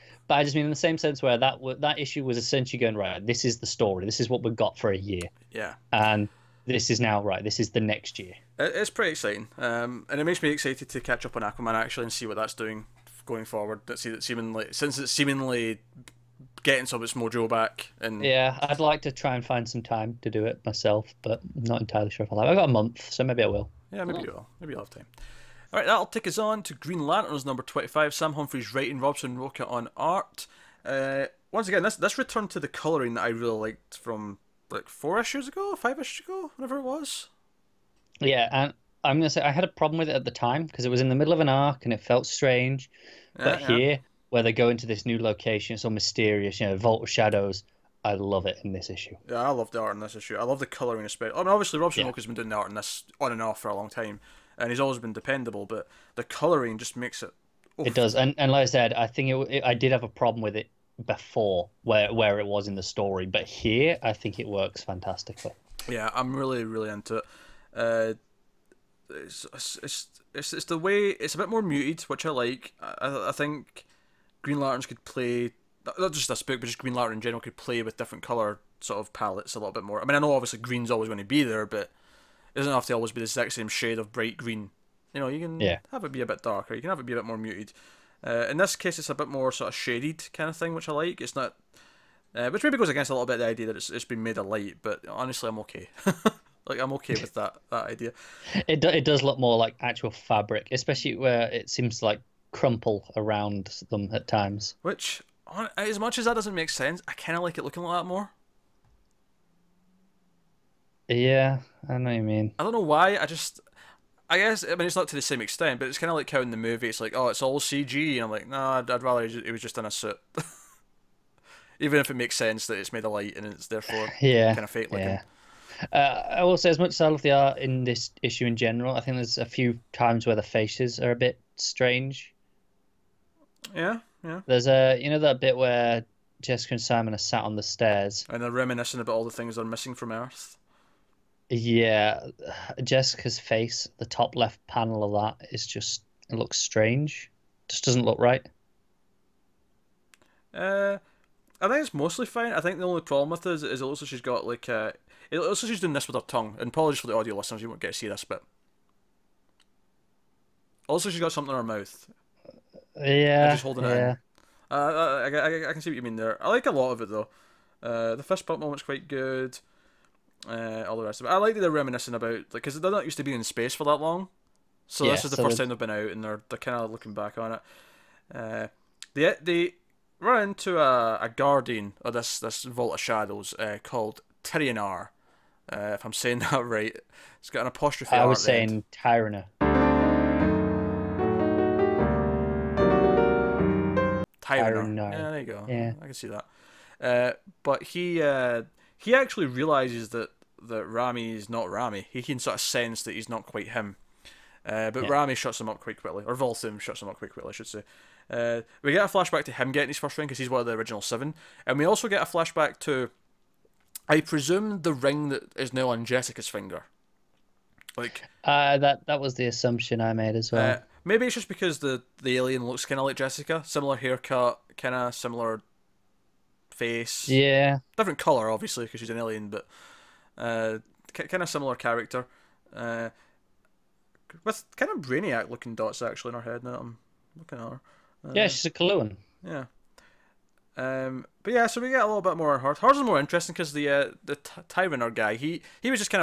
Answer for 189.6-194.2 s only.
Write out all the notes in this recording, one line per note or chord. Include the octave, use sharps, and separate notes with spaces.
D2 D3 G3 D4
C4
D4
D#4
F#2 D#3 A3 D#4
A2 F#3 A3 F#4
D#4
F#4
G4
D2 C3 G3 A#3 D5
C2 C3 D#3 F#3 A#3 D5
F#4
F#4
A#4
F#2 D#3 G3
C5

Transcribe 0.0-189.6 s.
But I just mean in the same sense where that that issue was essentially going right. This is the story. This is what we've got for a year, Yeah. and this is now right. This is the next year. It's pretty exciting, um, and it makes me excited to catch up on Aquaman actually and see what that's doing going forward. That see that seemingly since it's seemingly getting some of its mojo back. And Yeah, I'd like to try and find some time to do it myself, but I'm not entirely sure if I'll have. I've got a month, so maybe I will. yeah, maybe you will. Maybe you'll have time. All right, that'll take us on to Green Lanterns number twenty-five. Sam Humphries writing, Robson Rocha on art. Uh, once again, this this return to the coloring that I really liked from like four issues ago, five issues ago, whatever it was. Yeah, and I'm gonna say I had a problem with it at the time because it was in the middle of an arc and it felt strange. But Yeah, yeah. here, where they go into this new location, it's all mysterious, you know, Vault of Shadows. I love it in this issue. Yeah, I love the art in this issue. I love the colouring especially. I mean, obviously, Robson Yeah. Rocha's been doing the art in this on and off for a long time, and he's always been dependable. But the colouring just makes it. It does, and and like I said, I think it, it. I did have a problem with it before, where where it was in the story, but here I think it works fantastically. Yeah, I'm really, really into it. Uh, it's, it's, it's, it's the way it's a bit more muted, which I like. I, I think Green Lanterns could play not just this book, but just Green Lantern in general could play with different color sort of palettes a little bit more. I mean, I know obviously green's always going to be there, but it doesn't have to always be the exact same shade of bright green. You know, you can Yeah. have it be a bit darker. You can have it be a bit more muted. Uh, in this case, it's a bit more sort of shaded kind of thing, which I like. It's not, uh, which maybe goes against a little bit the idea that it's, it's been made of light. But honestly, I'm okay. like I'm okay with that that idea. It do, it does look more like actual fabric, especially where it seems to like crumple around them at times. Which, on, as much as that doesn't make sense, I kind of like it looking like that more. Yeah, I know what you mean. I don't know why. I just, I guess I mean it's not to the same extent, but it's kind of like how in the movie it's like, oh, it's all CG, and I'm like, no, I'd, I'd rather it was just in a suit. Even if it makes sense that it's made of light and it's therefore Yeah, kind of fake looking. yeah. Uh, I will say, as much as I love the art in this issue in general, I think there's a few times where the faces are a bit strange. Yeah, yeah. There's a, you know, that bit where Jessica and Simon are sat on the stairs. And they're reminiscing about all the things that are missing from Earth. Yeah, Jessica's face, the top left panel of that is just it looks strange. Just doesn't look right. Uh, I think it's mostly fine. I think the only problem with it is, is it looks like she's got like uh, it looks like she's doing this with her tongue. And apologies for the audio listeners, you won't get to see this, but also she's got something in her mouth. Yeah, just holding it yeah. in. Uh, I, I, I, I can see what you mean there. I like a lot of it though. Uh, the fist bump moment's quite good. Uh, all the rest of it. I like that they're reminiscing about because they're not used to being in space for that long. So Yeah, this is the so first they- time they've been out, and they're they're kind of looking back on it. Uh, they they run into a, a guardian of this this vault of shadows uh, called Tyrionar. Uh, if I'm saying that right, it's got an apostrophe. I was at the end. saying Tyrana.